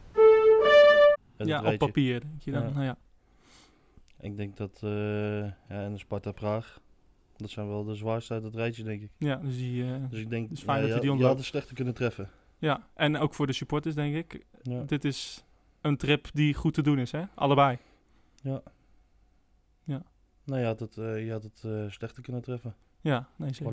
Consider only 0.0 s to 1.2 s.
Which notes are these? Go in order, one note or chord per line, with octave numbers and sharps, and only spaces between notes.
A4
D5